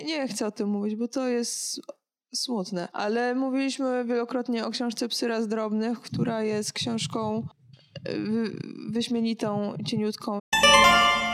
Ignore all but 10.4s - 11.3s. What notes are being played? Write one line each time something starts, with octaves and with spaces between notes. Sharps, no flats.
A5
D5
C6
F5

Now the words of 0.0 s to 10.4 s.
nie chcę o tym mówić, bo to jest smutne. Ale mówiliśmy wielokrotnie o książce Psy raz drobnych, która jest książką wyśmienitą, cieniutką